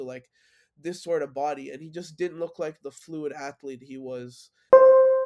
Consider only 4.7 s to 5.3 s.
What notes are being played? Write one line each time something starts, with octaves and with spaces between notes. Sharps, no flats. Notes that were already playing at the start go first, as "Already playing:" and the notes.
C5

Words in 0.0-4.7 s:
to like this sort of body, and he just didn't look like the fluid athlete he was